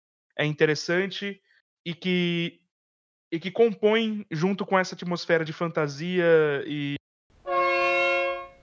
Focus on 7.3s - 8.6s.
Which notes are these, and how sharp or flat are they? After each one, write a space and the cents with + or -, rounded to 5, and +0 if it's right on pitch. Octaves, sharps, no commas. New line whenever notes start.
F4 +0 C#5 -35